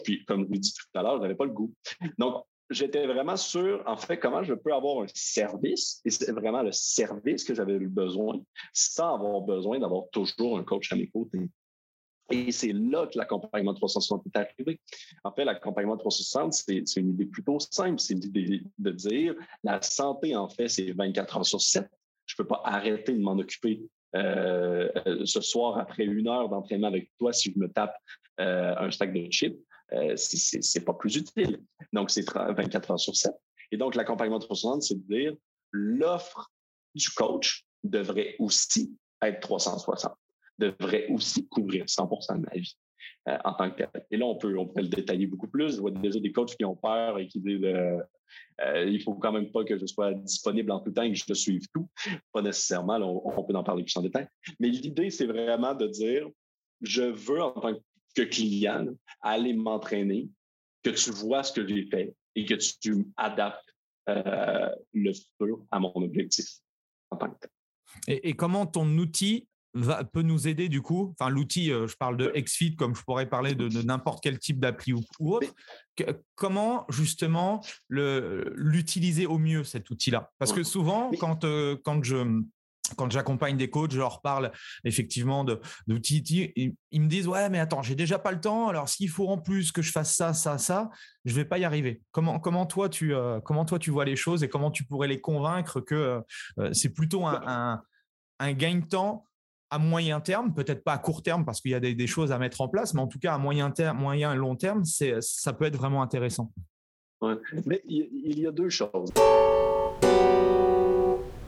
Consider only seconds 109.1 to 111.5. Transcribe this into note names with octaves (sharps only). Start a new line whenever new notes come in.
E2 G4 A4 C#5
F#2 G3 B3 F#4 G4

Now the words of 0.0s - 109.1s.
Puis, comme je vous dit tout à l'heure, j'avais pas le goût. Donc, j'étais vraiment sûr, en fait, comment je peux avoir un service, et c'est vraiment le service que j'avais eu besoin, sans avoir besoin d'avoir toujours un coach à mes côtés. Et c'est là que l'accompagnement 360 est arrivé. En fait, l'accompagnement 360, c'est une idée plutôt simple. C'est l'idée de dire la santé, en fait, c'est 24 heures sur 7. Je peux pas arrêter de m'en occuper euh, ce soir après une heure d'entraînement avec toi si je me tape euh, un stack de chips. Euh, c'est pas plus utile. Donc, c'est 24 heures sur 7. Et donc, l'accompagnement 360, c'est de dire l'offre du coach devrait aussi être 360, devrait aussi couvrir 100% de ma vie. Euh, en tant que tel. Et là, on peut, on peut le détailler beaucoup plus. Je vois déjà des coachs qui ont peur et qui disent euh, euh, il faut quand même pas que je sois disponible en tout temps et que je te suive tout. Pas nécessairement, on, peut en parler plus en détail. Mais l'idée, c'est vraiment de dire je veux, en tant que client, aller m'entraîner, que tu vois ce que j'ai fait et que tu adaptes le futur à mon objectif en tant que tel. et comment ton outil peut nous aider du coup? Enfin, l'outil, euh, je parle de XFIT comme je pourrais parler de, n'importe quel type d'appli ou, autre. comment justement l'utiliser au mieux cet outil-là? Parce que souvent, quand, euh, quand je quand j'accompagne des coachs, je leur parle effectivement d'outils. Ils me disent ouais, mais attends, j'ai déjà pas le temps. Alors s'il faut en plus que je fasse ça, ça, ça, je vais pas y arriver. Comment comment toi tu euh, comment toi tu vois les choses et comment tu pourrais les convaincre que c'est plutôt un, gain de temps à moyen terme, peut-être pas à court terme parce qu'il y a des, choses à mettre en place, mais en tout cas à moyen terme, moyen et long terme, ça peut être vraiment intéressant. Mais il y a deux choses.